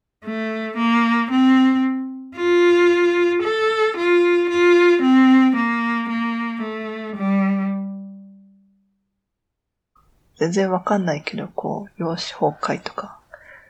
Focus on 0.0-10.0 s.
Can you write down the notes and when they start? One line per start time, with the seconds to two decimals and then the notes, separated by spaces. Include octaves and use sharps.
0.24 A3
0.77 A#3
1.31 C4
2.36 F4
3.43 A4
3.97 F4
4.50 F4
5.03 C4
5.56 A#3
6.09 A#3
6.62 A3
7.16 G3